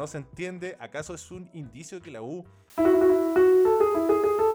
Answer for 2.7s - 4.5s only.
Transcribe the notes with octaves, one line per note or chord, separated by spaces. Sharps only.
E4
F#4
E4
F#4
E4
F#4
A4
G#4
E4
G#4
G#4
A4